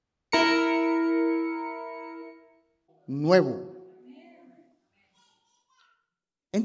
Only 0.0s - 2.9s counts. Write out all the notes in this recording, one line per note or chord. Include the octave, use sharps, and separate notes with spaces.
E4 A#4 C#7